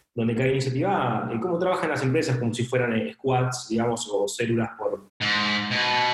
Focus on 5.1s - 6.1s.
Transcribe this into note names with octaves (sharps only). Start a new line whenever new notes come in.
G#2
B2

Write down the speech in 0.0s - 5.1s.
donde cada iniciativa, cómo trabajan las empresas como si fueran squads, digamos, o células por,